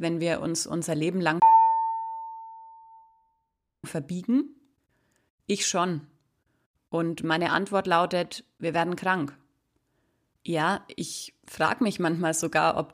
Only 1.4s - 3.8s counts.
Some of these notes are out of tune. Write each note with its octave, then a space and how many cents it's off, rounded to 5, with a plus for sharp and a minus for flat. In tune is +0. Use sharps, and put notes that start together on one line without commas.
A5 +35